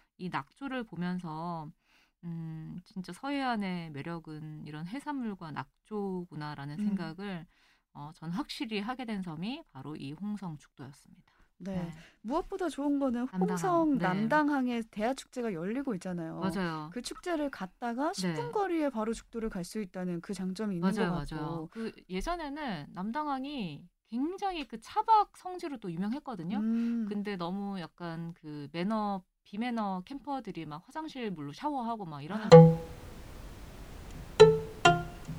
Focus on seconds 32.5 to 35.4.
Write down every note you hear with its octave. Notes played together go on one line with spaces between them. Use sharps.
E3
A4
F4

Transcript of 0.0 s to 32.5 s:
이 낙조를 보면서 음, 진짜 서해안의 매력은 이런 해산물과 낙조구나라는 음. 생각을 어, 전 확실히 하게 된 섬이 바로 이 홍성 죽도였습니다. 네. 무엇보다 좋은 거는 남당항. 홍성 네. 남당항에 대하 축제가 열리고 있잖아요. 맞아요. 그 축제를 갔다가 10분 네. 거리에 바로 죽도를 갈 수 있다는 그 장점이 있는 맞아요, 것 같고. 맞아요. 그 예전에는 남당항이 굉장히 그 차박 성지로 또 유명했거든요. 음. 근데 너무 약간 그 매너 비매너 캠퍼들이 막 화장실 물로 샤워하고 막 이러는 아.